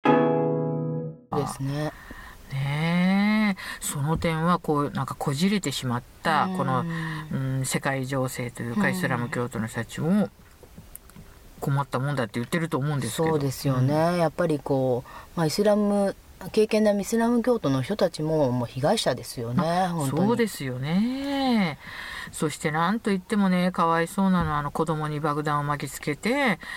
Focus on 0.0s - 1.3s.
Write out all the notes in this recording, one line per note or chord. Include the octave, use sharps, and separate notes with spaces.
D#2 B2 B3 C#4 E4 G#4